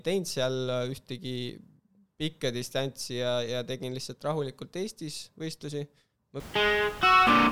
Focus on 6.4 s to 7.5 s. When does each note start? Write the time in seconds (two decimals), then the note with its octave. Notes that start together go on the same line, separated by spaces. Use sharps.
6.55 G#3
7.03 F#4 E6
7.27 A#2 D3 D6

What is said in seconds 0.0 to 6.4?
teinud seal ühtegi pikka distantsi ja, ja tegin lihtsalt rahulikult Eestis võistlusi. Ma